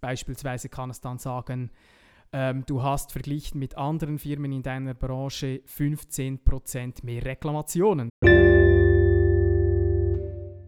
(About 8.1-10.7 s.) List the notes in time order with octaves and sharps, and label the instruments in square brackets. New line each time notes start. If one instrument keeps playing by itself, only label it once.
[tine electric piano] C#2 F#2 F4 G4 D5 A6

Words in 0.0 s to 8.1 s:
Beispielsweise kann es dann sagen, ähm, du hast verglichen mit anderen Firmen in deiner Branche 15% mehr Reklamationen.